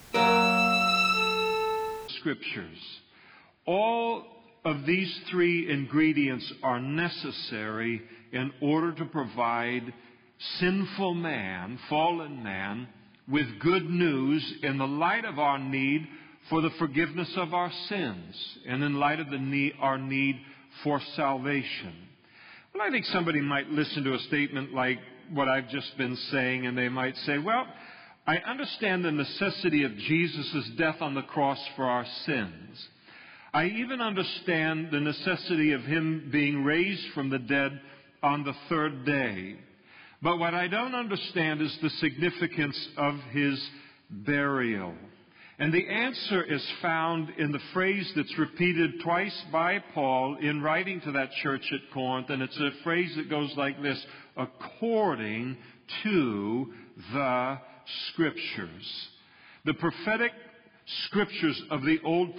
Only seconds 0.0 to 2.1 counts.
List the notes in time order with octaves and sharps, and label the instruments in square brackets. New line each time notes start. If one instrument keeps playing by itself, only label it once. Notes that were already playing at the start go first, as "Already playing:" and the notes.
[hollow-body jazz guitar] F#3 A#4 [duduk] A#3 [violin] E6
[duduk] A4